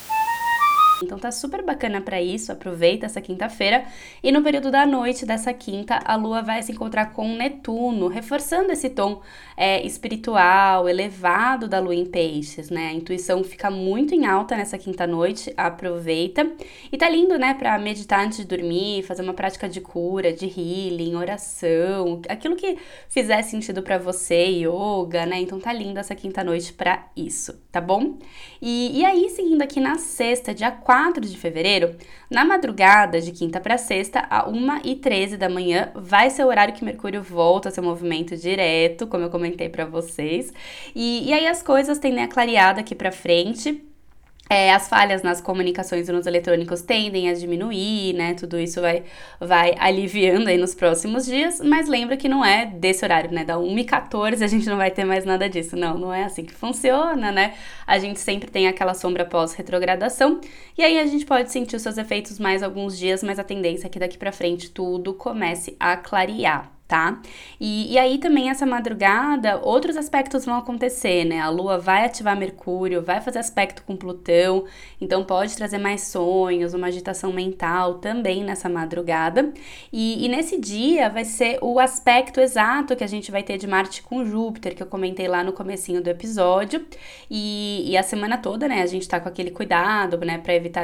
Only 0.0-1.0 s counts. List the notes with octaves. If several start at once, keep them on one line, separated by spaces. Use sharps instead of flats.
A5
A#5
A#5
D6
D#6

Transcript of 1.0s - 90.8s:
Então tá super bacana para isso. Aproveita essa quinta-feira. E no período da noite dessa quinta, a Lua vai se encontrar com Netuno, reforçando esse tom é, espiritual, elevado da Lua em Peixes, né? A intuição fica muito em alta nessa quinta noite. Aproveita. E tá lindo, né? Para meditar antes de dormir, fazer uma prática de cura, de healing, oração aquilo que fizer sentido para você, yoga, né? Então tá linda essa quinta noite para isso, tá bom? E, e aí, seguindo aqui na sexta, dia 4 de fevereiro, na madrugada de quinta para sexta, a 1h13 da manhã, vai ser o horário que Mercúrio volta a seu movimento direto, como eu comentei para vocês. E, e aí as coisas tendem a clarear daqui para frente. É, as falhas nas comunicações e nos eletrônicos tendem a diminuir, né? Tudo isso vai, vai aliviando aí nos próximos dias, mas lembra que não é desse horário, né? Da 1h14 a gente não vai ter mais nada disso. Não, não é assim que funciona, né? A gente sempre tem aquela sombra pós-retrogradação, e aí a gente pode sentir os seus efeitos mais alguns dias, mas a tendência é que daqui para frente tudo comece a clarear tá? E, e aí também essa madrugada, outros aspectos vão acontecer, né? A Lua vai ativar Mercúrio, vai fazer aspecto com Plutão, então pode trazer mais sonhos, uma agitação mental também nessa madrugada. E, e nesse dia vai ser o aspecto exato que a gente vai ter de Marte com Júpiter, que eu comentei lá no comecinho do episódio. E, e a semana toda, né, a gente tá com aquele cuidado, né, para evitar